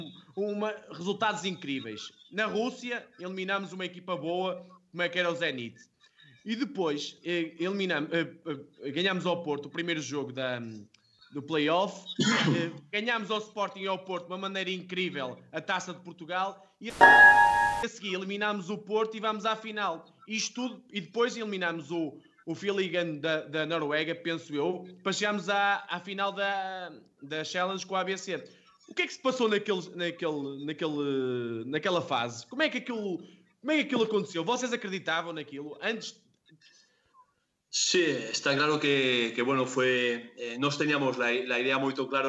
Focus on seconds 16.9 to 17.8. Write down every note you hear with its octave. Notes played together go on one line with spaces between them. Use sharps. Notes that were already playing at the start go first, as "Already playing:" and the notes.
G#5 A#5